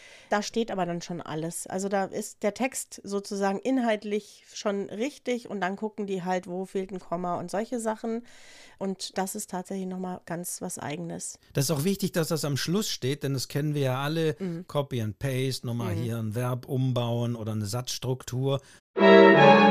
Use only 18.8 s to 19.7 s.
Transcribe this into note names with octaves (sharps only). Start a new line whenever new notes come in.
G3 E4 A#4 C#5 E5 A#5
D3 F#3 G#3 C#5 G#5 A5